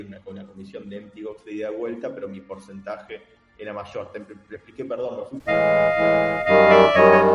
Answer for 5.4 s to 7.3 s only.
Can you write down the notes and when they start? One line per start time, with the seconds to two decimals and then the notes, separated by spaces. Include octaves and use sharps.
5.47 A2 E3 G#3 D#5 F5
5.96 A2 E3 G#3
6.45 F#2 D#3 G3 D#5 F5
6.70 D5 E5
6.94 F#2 D#3 G3 C#5 D#5
7.12 C#5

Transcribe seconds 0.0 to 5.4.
una, comisión de empty box de ida y vuelta, pero mi porcentaje era mayor. Te, expliqué, perdón, me fui